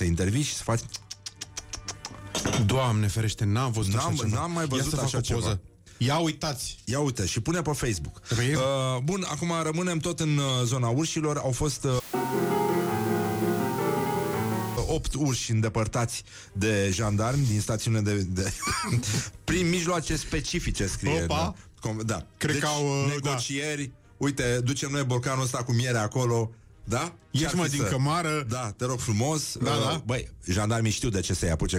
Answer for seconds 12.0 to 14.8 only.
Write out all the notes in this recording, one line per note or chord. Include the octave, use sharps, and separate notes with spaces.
C3 F#4
F3 G#3 G4
C3 G#4
F3 G#3 A4
A2 G#4
F3 G#3
A2
F3 G#3
C3 G4
E3 G3 A4
G#4
C3 G4
G#4
E3 G3
A2 A4
F#3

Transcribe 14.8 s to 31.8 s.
opt urși îndepărtați de jandarmi din stațiune de... de prin mijloace specifice, scrie. Opa! Da, Com- da. Cred deci, că au, uh, negocieri. Uite, ducem noi borcanul ăsta cu miere acolo. Da? Ieși, Ce-ar mă, fi din cămară. Da, te rog frumos. Da, uh, da. Băi, jandarmii știu de ce să-i apuce